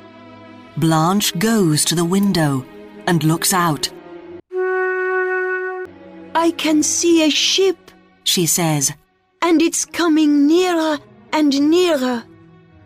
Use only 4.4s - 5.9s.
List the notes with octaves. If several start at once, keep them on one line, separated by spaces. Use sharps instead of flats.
F#4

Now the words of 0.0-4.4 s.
Blanche goes to the window and looks out.